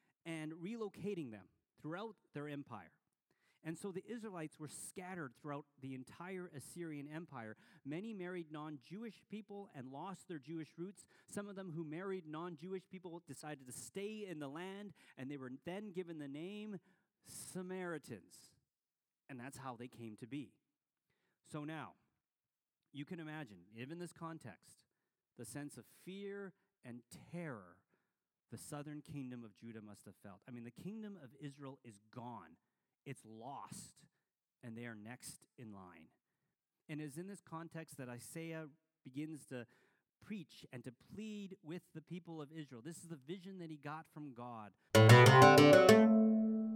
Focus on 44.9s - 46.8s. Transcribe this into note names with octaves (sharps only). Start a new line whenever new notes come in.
A2
B2
C3
D3
D3
F#3
A3